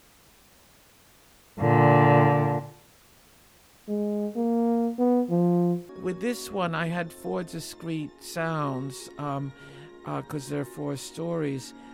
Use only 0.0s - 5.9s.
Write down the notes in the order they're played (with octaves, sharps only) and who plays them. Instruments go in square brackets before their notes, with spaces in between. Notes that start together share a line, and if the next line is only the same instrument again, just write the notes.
[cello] A#2 D3
[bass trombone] G#3
A#3
B3
F3